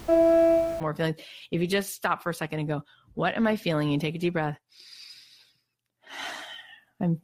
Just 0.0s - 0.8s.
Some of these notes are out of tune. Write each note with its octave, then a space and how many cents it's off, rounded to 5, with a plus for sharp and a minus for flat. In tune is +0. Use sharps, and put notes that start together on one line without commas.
E4 +10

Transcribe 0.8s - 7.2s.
more feelings. If you just stop for a second and go, What am I feeling? You take a deep breath. I'm